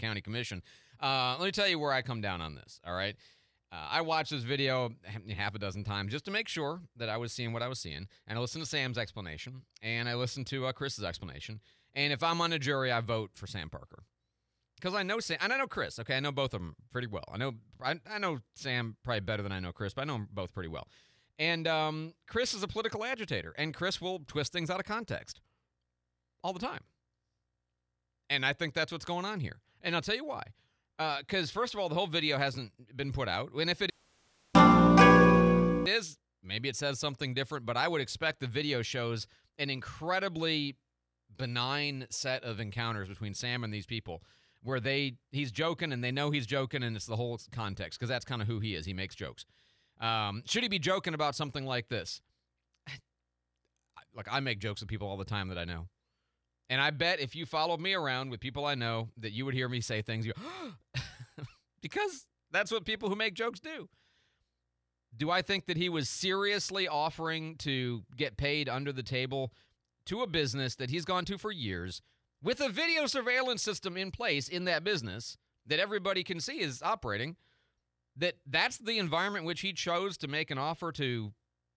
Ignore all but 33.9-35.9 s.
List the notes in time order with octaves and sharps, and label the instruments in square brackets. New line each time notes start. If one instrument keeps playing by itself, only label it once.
[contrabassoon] A#1 [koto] G3 C4 D4
[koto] G4 B4 C#5